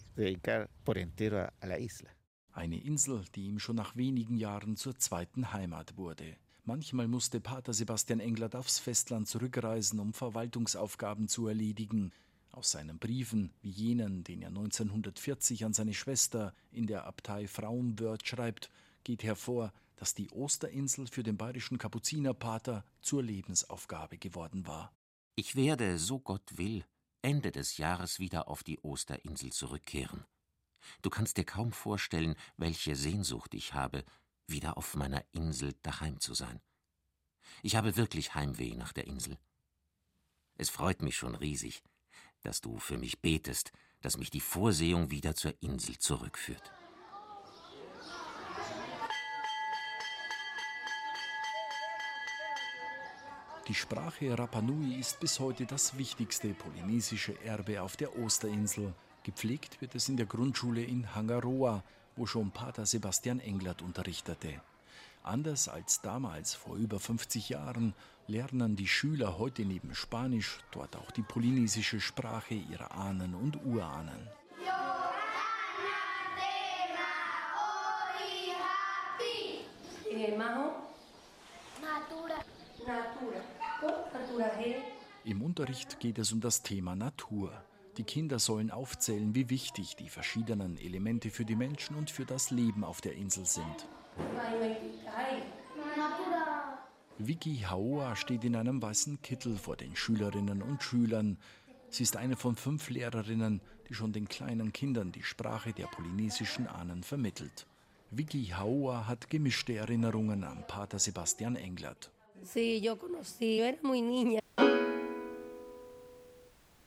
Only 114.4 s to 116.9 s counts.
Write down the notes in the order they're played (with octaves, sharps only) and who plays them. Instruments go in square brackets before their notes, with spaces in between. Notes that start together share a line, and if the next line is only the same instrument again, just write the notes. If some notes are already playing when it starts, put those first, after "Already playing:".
[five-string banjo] A#3 B3 C#4 E4 G#4